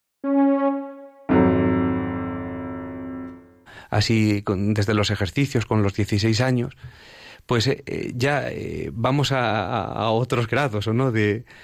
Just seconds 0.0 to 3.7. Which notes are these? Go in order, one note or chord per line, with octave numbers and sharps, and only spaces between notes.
C#4
G#1 F2 F#3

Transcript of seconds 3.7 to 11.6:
así con, desde los ejercicios con los 16 años pues eh, eh, ya eh, vamos a, otros grados, ¿no? De